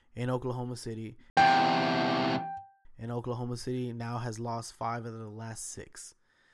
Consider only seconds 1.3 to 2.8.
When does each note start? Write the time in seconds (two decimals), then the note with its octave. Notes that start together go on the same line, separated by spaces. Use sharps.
1.37 E2 C3 G5